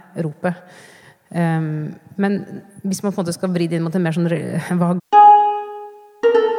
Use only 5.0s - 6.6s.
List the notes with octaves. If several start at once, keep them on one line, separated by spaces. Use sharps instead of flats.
G#4
A#4
A4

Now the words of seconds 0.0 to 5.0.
ropet. Men hvis man på en måte skal vri det inn mot en mer sånn Hva har